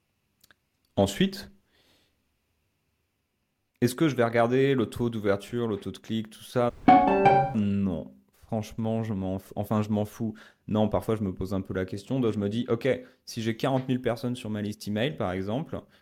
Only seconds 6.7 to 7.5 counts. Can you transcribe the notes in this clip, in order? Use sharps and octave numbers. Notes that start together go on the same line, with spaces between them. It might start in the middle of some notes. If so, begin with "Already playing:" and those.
C#4 F#5
G3 A5
C#3 G5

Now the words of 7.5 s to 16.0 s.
Non. Franchement, je m'en, enfin, je m'en fous. Non, parfois, je me pose un peu la question. Donc, je me dis, ok, si j'ai 40 000 personnes sur ma liste email, par exemple,